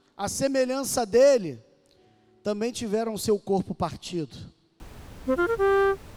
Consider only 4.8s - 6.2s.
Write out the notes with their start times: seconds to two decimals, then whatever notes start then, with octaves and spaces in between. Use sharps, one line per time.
5.27 C4
5.37 F4
5.48 A#4
5.58 G4